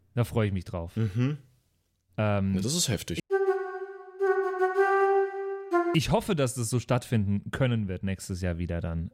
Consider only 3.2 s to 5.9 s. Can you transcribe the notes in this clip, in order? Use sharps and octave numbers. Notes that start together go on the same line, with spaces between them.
G4
F#4
G4
F#4
F#4
F#4
G4
F4